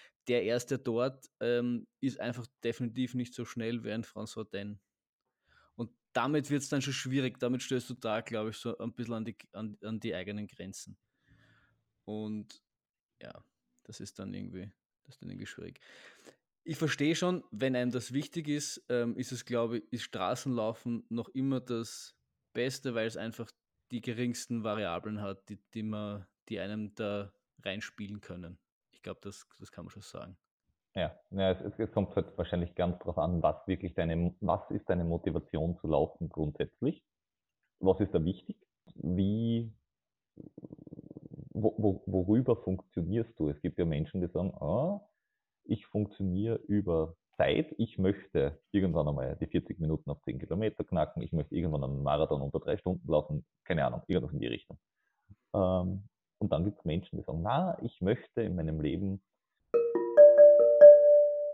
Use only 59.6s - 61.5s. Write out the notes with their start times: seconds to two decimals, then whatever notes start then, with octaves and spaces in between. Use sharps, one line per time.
59.74 A#4
59.95 F4
60.17 D5
60.38 D5
60.59 A#4
60.81 D5